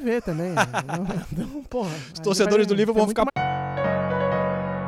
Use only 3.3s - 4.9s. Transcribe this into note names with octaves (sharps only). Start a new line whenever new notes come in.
F#1 F#5
C#5
F#2 D#5
B4
C#5
F#1 D#5